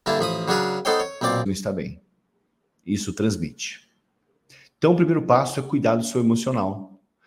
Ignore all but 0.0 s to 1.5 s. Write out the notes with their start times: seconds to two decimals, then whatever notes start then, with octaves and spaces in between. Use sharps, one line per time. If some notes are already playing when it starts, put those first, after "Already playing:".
0.06 G2 D3 A#3 E4 A5
0.19 A1 F3 B5 D#6
0.48 C#3 F#3 D4 G#4 A#4 B4
0.85 B3 D#4 A4 C5 C#5 G5
1.00 C#5
1.21 B1 A#2 C4 D5 D6